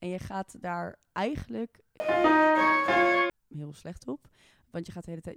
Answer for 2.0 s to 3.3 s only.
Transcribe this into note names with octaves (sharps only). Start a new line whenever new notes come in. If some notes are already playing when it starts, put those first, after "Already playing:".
Already playing: D#5
F4
D#4
C#5
F4 C#5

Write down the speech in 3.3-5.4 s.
heel slecht op. Want je gaat de hele tijd...